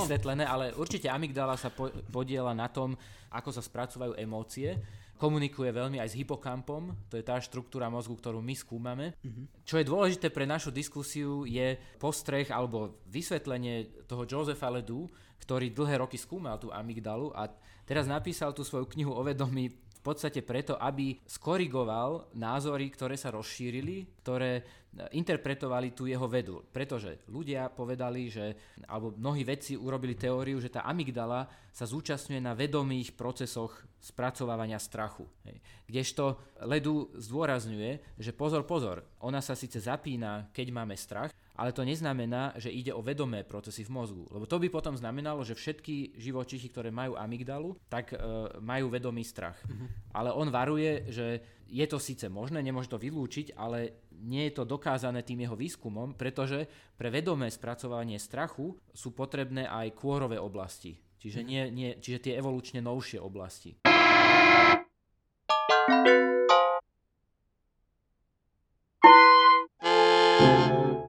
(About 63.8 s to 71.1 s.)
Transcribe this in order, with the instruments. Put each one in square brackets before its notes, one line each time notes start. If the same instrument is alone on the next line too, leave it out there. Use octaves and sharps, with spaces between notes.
[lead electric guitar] E4 F4
[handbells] D#5 A5 D6
A4 D#5 F#5 C6 F6 G6
C4 F5 B5
F#4 B4 F#6 A6 C#7
C5 F5 G#5 A5 C6 D#6
[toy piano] E4 [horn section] B4 C6
[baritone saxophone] F3 [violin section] A4 G#5
[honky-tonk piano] D2 C3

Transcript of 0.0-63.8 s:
vysvetlené, ale určite amygdala sa po, podiela na tom, ako sa spracovajú emócie. Komunikuje veľmi aj s hypokampom, to je tá štruktúra mozgu, ktorú my skúmame. Čo je dôležité pre našu diskusiu je postreh alebo vysvetlenie toho Josefa Ledoux, ktorý dlhé roky skúmal tú amygdalu a teraz napísal tú svoju knihu o vedomí v podstate preto, aby skorigoval názory, ktoré sa rozšírili, ktoré interpretovali tú jeho vedu. Pretože ľudia povedali, že, alebo mnohí vedci urobili teóriu, že tá amygdala sa zúčastňuje na vedomých procesoch spracovávania strachu. Hej. Kdežto Ledu zdôrazňuje, že pozor, pozor, ona sa síce zapína, keď máme strach, ale to neznamená, že ide o vedomé procesy v mozgu. Lebo to by potom znamenalo, že všetky živočichy, ktoré majú amygdalu, tak e, majú vedomý strach. Uh-huh. Ale on varuje, že je to síce možné, nemôže to vylúčiť, ale nie je to dokázané tým jeho výskumom, pretože pre vedomé spracovanie strachu sú potrebné aj kôrové oblasti. Čiže, nie, nie, čiže tie evolučne novšie oblasti.